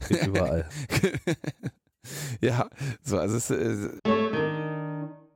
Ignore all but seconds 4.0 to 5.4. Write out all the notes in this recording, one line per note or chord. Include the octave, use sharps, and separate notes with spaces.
A3 C#5
D#3 D4